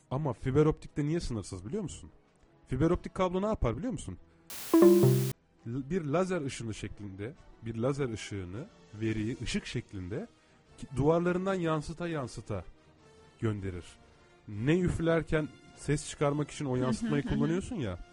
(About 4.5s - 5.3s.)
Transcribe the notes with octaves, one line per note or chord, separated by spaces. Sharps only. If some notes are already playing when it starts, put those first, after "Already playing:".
E4
G3 F4
C3